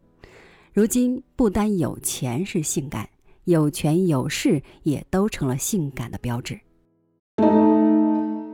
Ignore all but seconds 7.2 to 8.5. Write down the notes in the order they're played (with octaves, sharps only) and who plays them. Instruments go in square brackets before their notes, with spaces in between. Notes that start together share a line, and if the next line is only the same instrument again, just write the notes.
[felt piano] A3 D#4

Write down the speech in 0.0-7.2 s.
如今不单有钱是性感，有权有势也都成了性感的标志。